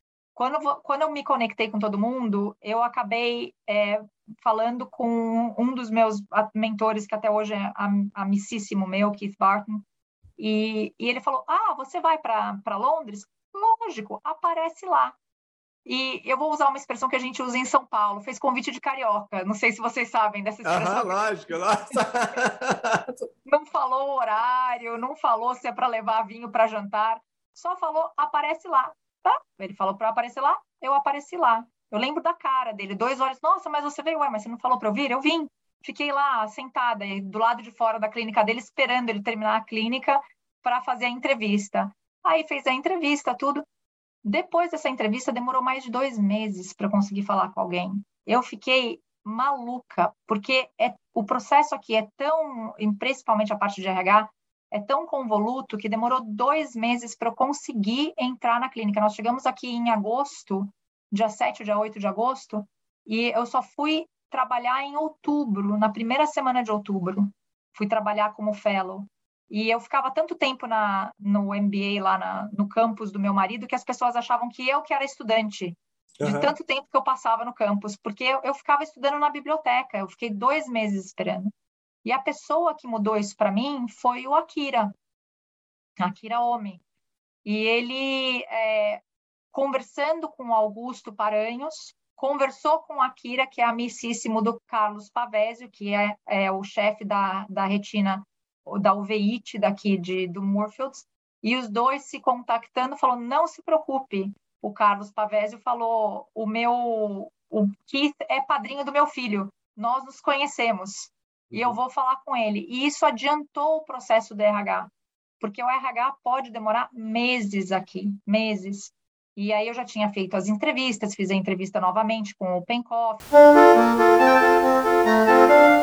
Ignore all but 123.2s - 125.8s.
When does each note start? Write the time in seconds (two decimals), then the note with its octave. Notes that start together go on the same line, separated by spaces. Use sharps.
123.33 D4
123.55 F4 A4
123.76 A#3
123.98 F4 A4
124.19 C4 A5
124.26 G5
124.34 A5
124.41 F4 A4
124.62 C4
124.84 F4 A4
125.05 A3 A#5
125.27 C4 F4 A4 A5
125.48 D4 F5